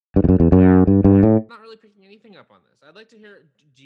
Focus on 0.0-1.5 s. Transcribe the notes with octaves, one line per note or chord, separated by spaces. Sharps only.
G2
E2
F#2
E2
F#2
G2
G2
A2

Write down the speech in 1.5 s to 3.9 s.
not really picking anything up on this. I'd like to hear do